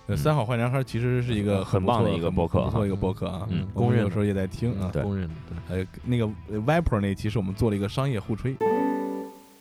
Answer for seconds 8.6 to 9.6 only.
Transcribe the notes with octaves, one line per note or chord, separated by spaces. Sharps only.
G3 B3 C#4 A4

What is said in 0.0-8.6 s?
呃三好坏男孩其实是一个很棒的一个很播客哈不错一个播客啊。嗯公认有时候也在听啊。对公认的，对呃，那个呃 Viper 那期是我们做了一个商业互吹。